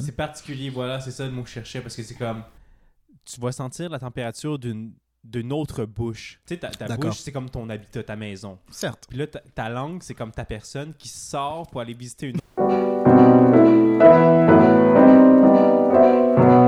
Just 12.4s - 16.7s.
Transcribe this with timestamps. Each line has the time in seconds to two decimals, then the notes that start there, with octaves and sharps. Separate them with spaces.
12.57 G3 B3 F#4
13.05 B2 G3 C4 D#4 F#4
13.53 A3 E4 A4
14.00 E3 B3 E4 B4 E5
14.47 A2 F#3 B3 E4 B4
14.95 G3 C4 D#4
15.43 G3 B3 D#4
15.90 B3 F#4 C5 E5
16.37 B2 F#3 B3